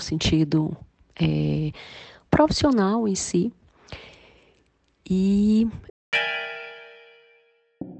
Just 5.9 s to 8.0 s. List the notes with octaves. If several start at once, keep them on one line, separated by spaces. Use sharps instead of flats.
A#4 D5 E5 G5 G#5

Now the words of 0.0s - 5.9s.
sentido é, profissional em si. E